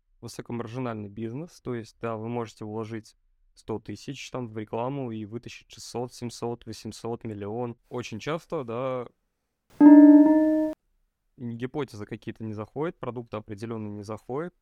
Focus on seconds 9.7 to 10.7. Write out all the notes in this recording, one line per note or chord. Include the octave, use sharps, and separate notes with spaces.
D4
D#4
D#4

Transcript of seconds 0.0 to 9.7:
высокомаржинальный бизнес, то есть, да, вы можете вложить 100 тысяч там в рекламу и вытащить 600, 700, 800, миллион. Очень часто, да,